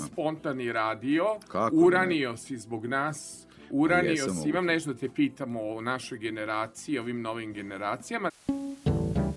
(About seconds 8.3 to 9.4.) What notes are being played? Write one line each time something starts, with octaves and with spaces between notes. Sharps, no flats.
C#4
A1 E2 G2 D3
D2 C#3 E3 G3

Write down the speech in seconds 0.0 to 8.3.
spontani radio. Kako Uranio si zbog nas. Uranio Jesam si. ovo. Imam nešto da te pitamo o našoj generaciji, ovim novim generacijama.